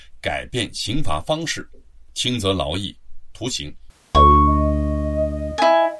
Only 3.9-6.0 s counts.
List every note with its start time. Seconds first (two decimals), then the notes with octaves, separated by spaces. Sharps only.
4.15 D2 C#6
4.48 D#5
5.58 E4 G#5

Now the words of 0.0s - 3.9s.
改变刑罚方式，轻则劳役、徒刑，